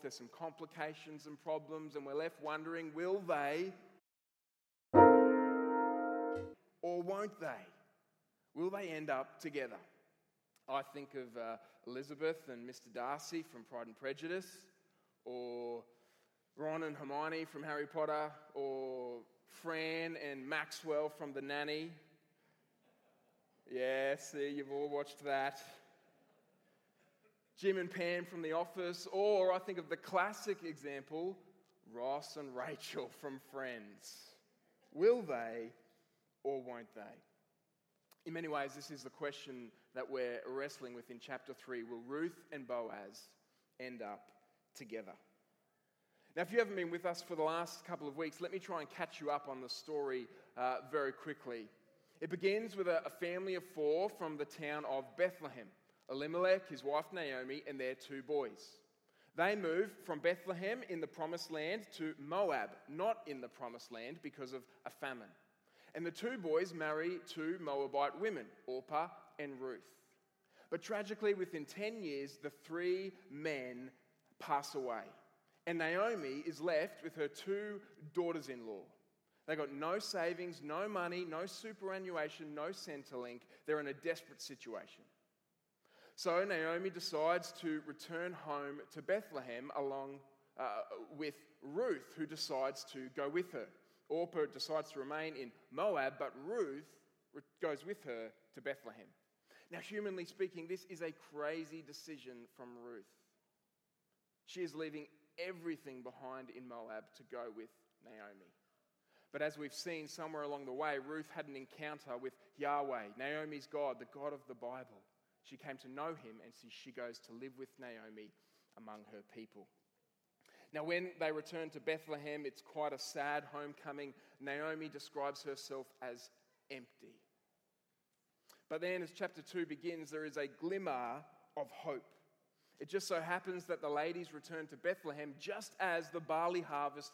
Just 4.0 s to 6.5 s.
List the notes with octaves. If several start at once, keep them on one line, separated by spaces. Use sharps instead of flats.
C4 D#4 F4 A4 A#4